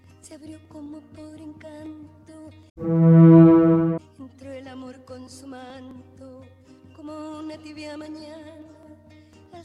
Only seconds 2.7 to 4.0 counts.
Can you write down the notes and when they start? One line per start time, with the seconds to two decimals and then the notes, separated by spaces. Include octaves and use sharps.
2.81 E3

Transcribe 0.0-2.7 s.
se abrió como por encanto,